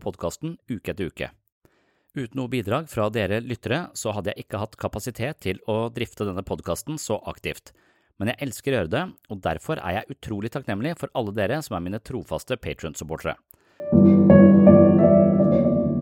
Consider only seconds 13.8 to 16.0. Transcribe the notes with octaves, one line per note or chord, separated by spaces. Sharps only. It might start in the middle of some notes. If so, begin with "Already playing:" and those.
Already playing: D5
G1 G2 E3
G1 G2 E3 C#5
G1 G2 E3 D5
E5
G1 G2 E3 D5
E5
F#1 E2 D3 D5
C#5
D5
D3